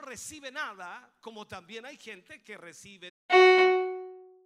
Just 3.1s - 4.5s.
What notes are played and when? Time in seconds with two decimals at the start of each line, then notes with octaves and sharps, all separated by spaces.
3.31 F#4